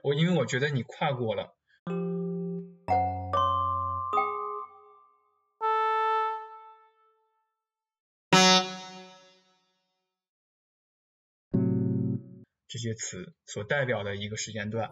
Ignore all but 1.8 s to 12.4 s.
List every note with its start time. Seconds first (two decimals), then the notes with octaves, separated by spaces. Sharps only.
1.87 F3 G4
2.88 F#2 C5 F#5 A#5
3.33 C#5 C6 D6
4.13 G#4 G5 D#6
5.63 A4
8.33 F#3
11.54 A2 C3 F#3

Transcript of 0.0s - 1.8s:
我因为我觉得你跨过了